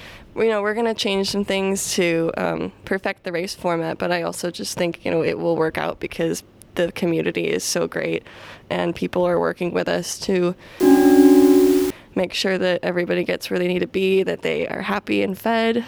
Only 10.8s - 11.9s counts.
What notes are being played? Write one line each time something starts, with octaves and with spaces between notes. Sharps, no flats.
C#4 D4 F#4